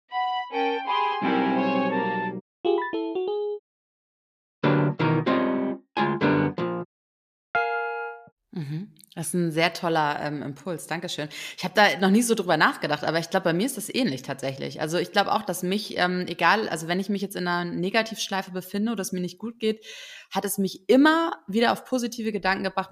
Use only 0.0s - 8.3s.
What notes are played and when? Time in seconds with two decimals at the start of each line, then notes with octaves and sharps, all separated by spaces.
0.13 F#5 B5
0.52 C#4 A#4 G5 A5
0.87 G4 G#4 G#5 B5 C6
1.22 B1 G3 C4 E4 A4 A#4 G5
1.54 C5 C#5
1.91 A#3 A5
2.65 F4 G4 G#4
2.78 B5 A6
2.93 E4 A4
3.15 F#4
3.28 G#4
4.63 D3 F#3 A#3 D4 G4 B4
4.99 B2 D#3 E3 A#4
5.26 G3 G#3 C4 C#4 F4 D#5
5.97 D2 G#3 F4 G#5
6.21 F#2 D3 G3 B3 D4 A#4
6.58 A#2 F3
7.55 A#4 F5 G#5 F6